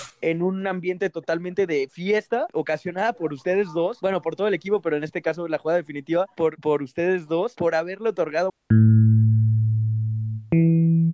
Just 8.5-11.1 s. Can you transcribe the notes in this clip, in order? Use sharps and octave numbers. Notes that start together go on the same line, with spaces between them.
A2
E3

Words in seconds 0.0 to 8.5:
en un ambiente totalmente de fiesta, ocasionada por ustedes dos, bueno, por todo el equipo, pero en este caso la jugada definitiva por, por ustedes dos, por haberle otorgado a